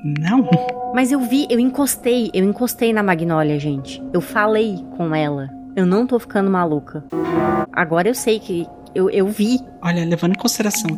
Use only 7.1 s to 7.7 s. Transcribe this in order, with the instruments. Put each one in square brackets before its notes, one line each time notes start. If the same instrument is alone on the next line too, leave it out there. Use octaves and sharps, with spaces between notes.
[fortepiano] E3 [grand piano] F#4
[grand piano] F4
[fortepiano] C#2 [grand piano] E4